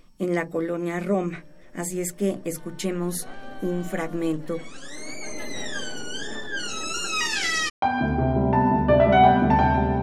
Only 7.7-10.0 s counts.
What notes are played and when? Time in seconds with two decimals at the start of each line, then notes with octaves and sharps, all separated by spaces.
7.82 B3 G5
8.00 D2
8.18 C3
8.36 G3
8.53 B3 A5
8.71 D2
8.88 C3 D5
9.00 E5
9.06 G3
9.12 F#5
9.24 B3 G5
9.42 D2
9.50 A5
9.59 C3 G5
9.77 G3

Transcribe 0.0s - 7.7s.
en la colonia Roma. Así es que escuchemos un fragmento